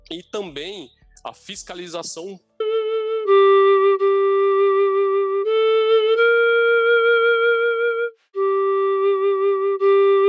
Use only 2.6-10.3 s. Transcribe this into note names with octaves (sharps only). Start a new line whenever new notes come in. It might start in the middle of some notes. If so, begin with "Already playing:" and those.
Already playing: A4
G4
G4
A4
A#4
G4
G4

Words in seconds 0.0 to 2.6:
e também a fiscalização